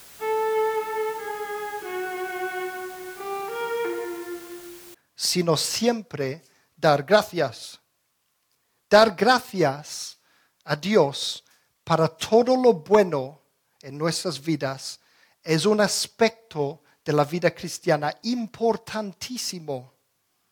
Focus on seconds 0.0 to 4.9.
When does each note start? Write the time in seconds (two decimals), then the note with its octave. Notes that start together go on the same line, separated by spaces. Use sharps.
0.20 A4
1.20 G#4
1.85 F#4
3.18 G4
3.52 A#4
3.84 F4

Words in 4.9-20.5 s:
sino siempre dar gracias. Dar gracias a Dios para todo lo bueno en nuestras vidas es un aspecto de la vida cristiana importantísimo.